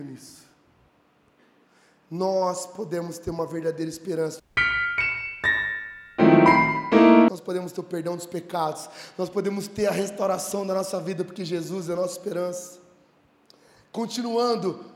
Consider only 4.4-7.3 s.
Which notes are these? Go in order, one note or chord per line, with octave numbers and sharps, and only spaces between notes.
F6 B6 C#7 D7 G7
C#7 E7
A6 A#6
D#3 F3 F#3 A3 C4 E4
B5 C7
A3 A#3 D#4 E4 A4 A#4